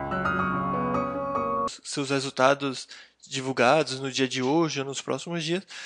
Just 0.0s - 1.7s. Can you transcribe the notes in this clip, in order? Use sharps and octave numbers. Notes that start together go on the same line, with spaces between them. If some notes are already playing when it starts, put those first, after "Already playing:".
Already playing: C#2
F#3 E6 F#6
D#6 F6
F#3
C#6 D#6
C#3
B3
C#4 C#6 D#6
C#4
A#3 C#6 D#6